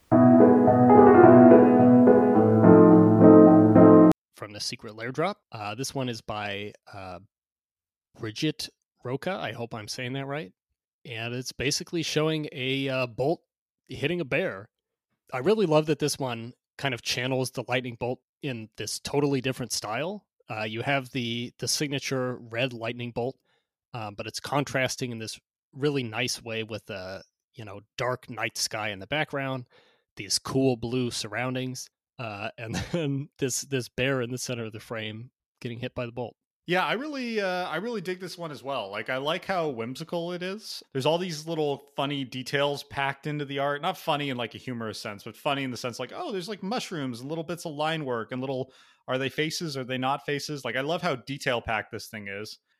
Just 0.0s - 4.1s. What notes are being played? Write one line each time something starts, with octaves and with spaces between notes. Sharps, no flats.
B2 E4
G#3 B3
B2
G#4
G#3 B3 G4
F#4
F4
B2 E4
G#3 B3
B2
G#3 B3
A2
F3 A3 C4 D#4
A2
F3 A3 C4 D#4
A2
F3 A3 C4 D#4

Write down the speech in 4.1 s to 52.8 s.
from the Secret Lair drop. Uh, this one is by uh, Brigitte Roka. I hope I'm saying that right. And it's basically showing a uh, bolt hitting a bear. I really love that this one kind of channels the lightning bolt in this totally different style. Uh, you have the the signature red lightning bolt, um, but it's contrasting in this really nice way with the you know dark night sky in the background, these cool blue surroundings, uh, and then this this bear in the center of the frame getting hit by the bolt. Yeah, I really uh I really dig this one as well. Like I like how whimsical it is. There's all these little funny details packed into the art. Not funny in like a humorous sense, but funny in the sense like, oh, there's like mushrooms and little bits of line work and little are they faces? Are they not faces? Like I love how detail packed this thing is.